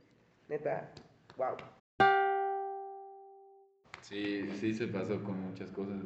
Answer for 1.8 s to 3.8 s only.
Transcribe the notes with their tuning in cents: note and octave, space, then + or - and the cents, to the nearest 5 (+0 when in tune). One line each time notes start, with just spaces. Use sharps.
G4 +0 F5 +35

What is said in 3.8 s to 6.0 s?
Sí, sí se pasó con muchas cosas.